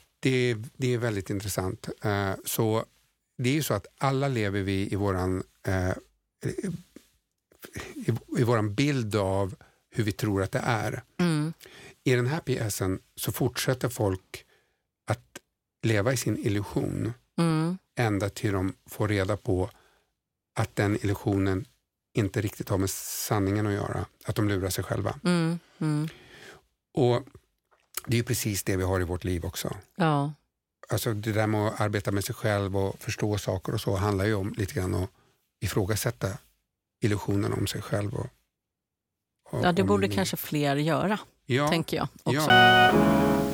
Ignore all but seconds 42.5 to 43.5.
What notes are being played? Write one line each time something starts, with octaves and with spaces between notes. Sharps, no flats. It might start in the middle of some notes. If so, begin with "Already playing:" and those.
Already playing: A#2 F#3 D#5 F#5
D#2 C#3 E3 G#3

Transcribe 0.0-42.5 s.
Det, det är väldigt intressant. Eh, så det är ju så att alla lever vi i våran, eh, i, i våran bild av hur vi tror att det är. Mm. I den här pjäsen så fortsätter folk leva i sin illusion Mm. ända till de får reda på att den illusionen inte riktigt har med sanningen att göra. Att de lurar sig själva. Mm. Mm. Och det är ju precis det vi har i vårt liv också. Ja. Alltså det där med att arbeta med sig själv och förstå saker och så handlar ju om lite grann att ifrågasätta illusionen om sig själv. Och ja, det borde kanske fler göra, ja, tänker jag också.